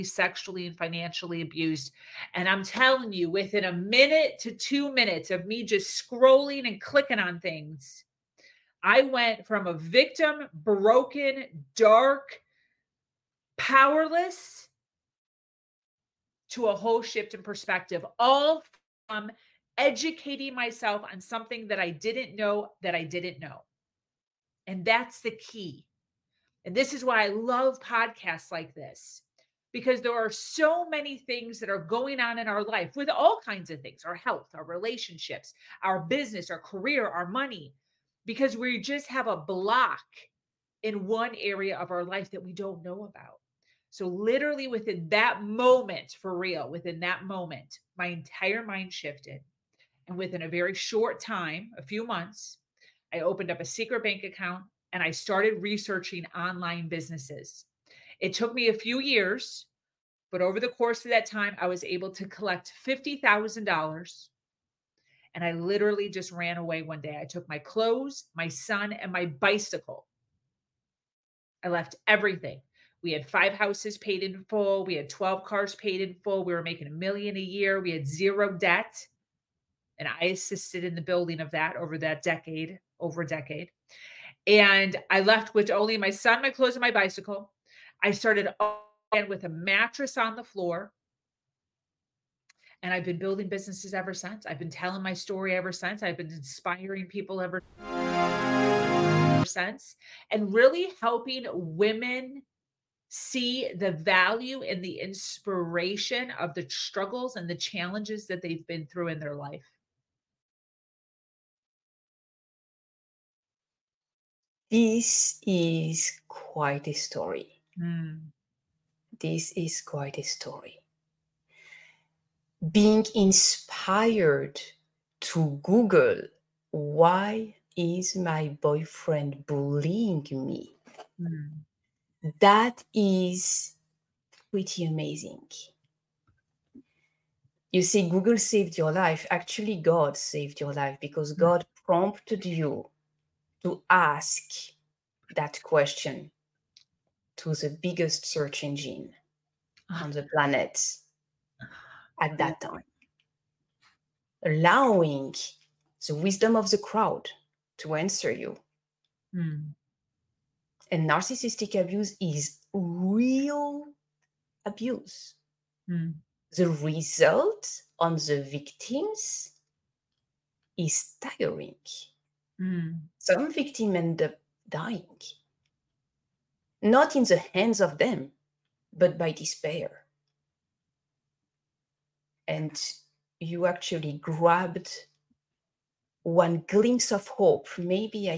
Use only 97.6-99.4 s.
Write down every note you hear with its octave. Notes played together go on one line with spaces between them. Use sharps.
F2 F3 G#3 C4 F4 F5
C3 G#3 C4 G#4 G#5
G#2 D#3 A#3 F4 F5
A#2 G#3 C4 D#4 D#5